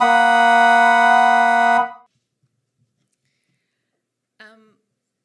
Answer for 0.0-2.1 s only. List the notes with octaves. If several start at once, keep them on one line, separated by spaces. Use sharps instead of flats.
A#3 F#5 B5 D#6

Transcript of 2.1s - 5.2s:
Um,